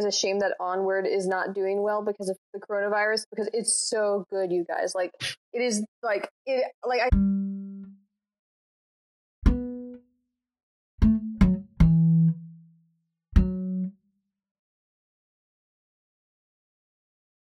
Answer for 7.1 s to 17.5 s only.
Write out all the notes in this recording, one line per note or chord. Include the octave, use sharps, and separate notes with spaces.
G3
B3
A3
F#3
E3
F#3